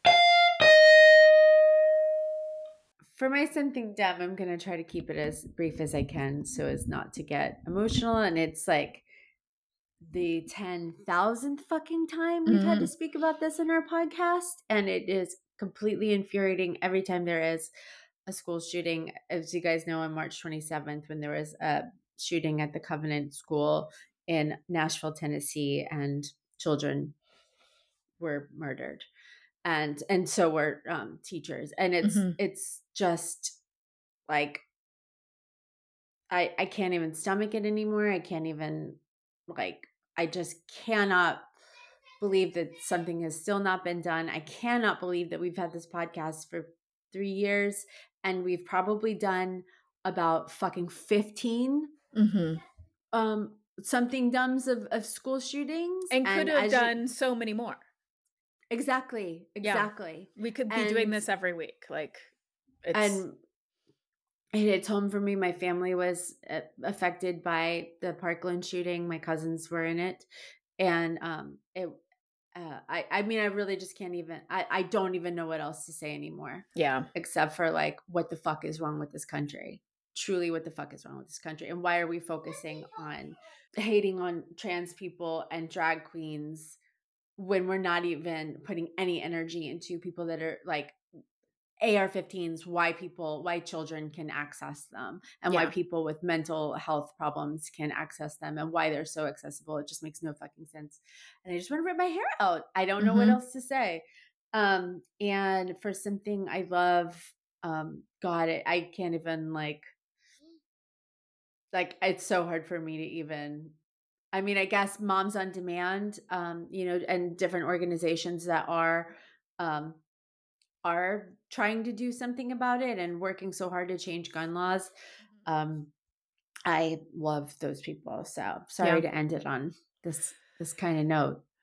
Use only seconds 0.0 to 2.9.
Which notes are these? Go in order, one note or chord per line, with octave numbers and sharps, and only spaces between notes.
F5
D#5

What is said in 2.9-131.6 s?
for my something dumb, I'm going to try to keep it as brief as I can so as not to get emotional. And it's like the 10,000th fucking time we've had to mm-hmm. speak about this in our podcast. And it is completely infuriating every time there is a school shooting. As you guys know, on March 27th, when there was a shooting at the Covenant School in Nashville, Tennessee, and children were murdered and and so were um teachers. And it's Mhm. it's just like i i can't even stomach it anymore. I can't even like i just cannot believe that something has still not been done. I cannot believe that we've had this podcast for 3 years and we've probably done about fucking 15 hmm um something dumbs of, of school shootings. And could have as you- done so many more. Exactly exactly We could be doing this every week. Like, it's, and it hits home for me. My family was uh, affected by the Parkland shooting. My cousins were in it, and um, it. Uh, I I mean, I really just can't even. I I don't even know what else to say anymore, yeah, except for like, what the fuck is wrong with this country? Truly, what the fuck is wrong with this country? And why are we focusing on hating on trans people and drag queens when we're not even putting any energy into people that are like AR-15s, why people, why children can access them, and why people with mental health problems can access them, and why they're so accessible. It just makes no fucking sense. And I just want to rip my hair out. I don't know what Mhm. else to say. Um, and for something I love, um, God, I, I can't even like, like it's so hard for me to even. I mean, I guess Moms on Demand, um, you know, and different organizations that are um, are trying to do something about it and working so hard to change gun laws. Um, I love those people. So sorry Yeah. to end it on this this kind of note.